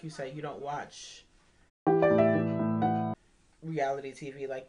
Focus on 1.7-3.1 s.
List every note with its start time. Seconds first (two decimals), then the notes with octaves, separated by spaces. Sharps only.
1.87 E3 G4
2.02 D5
2.10 A2
2.18 E5
2.35 E3
2.59 A2
2.82 E3 F#5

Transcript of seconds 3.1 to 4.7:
reality TV like